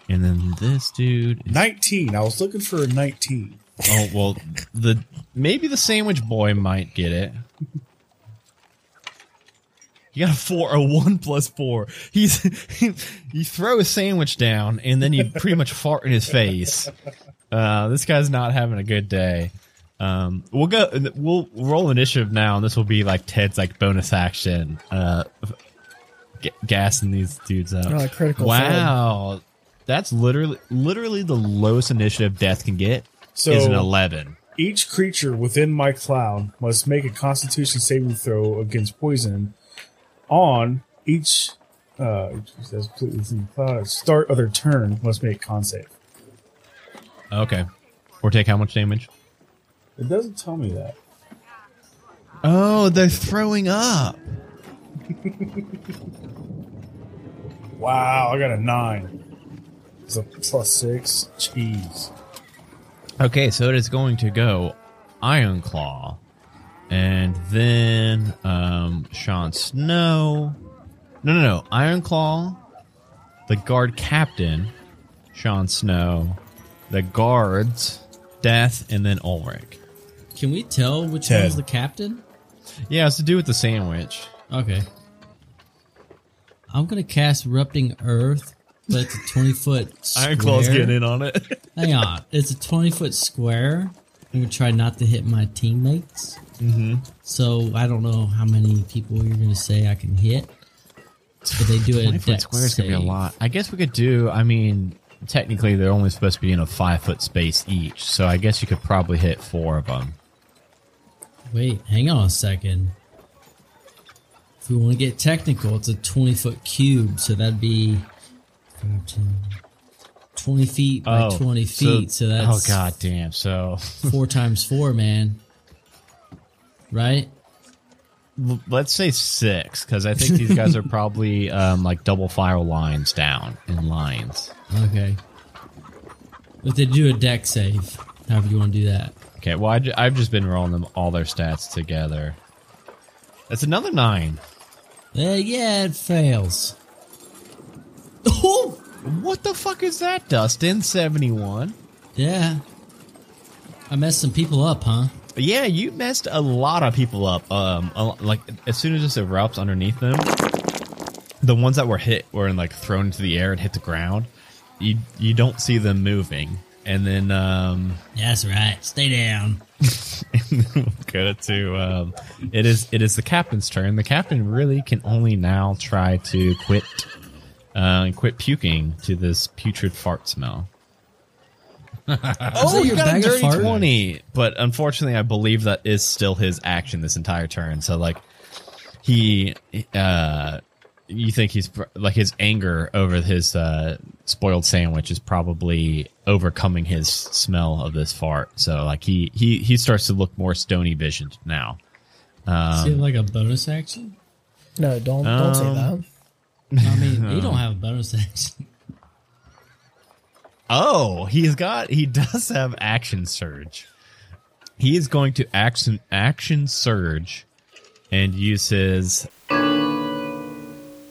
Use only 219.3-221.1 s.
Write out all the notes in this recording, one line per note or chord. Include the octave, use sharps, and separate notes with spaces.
D#2 A#2 D3 D4 B4 C#5 G#6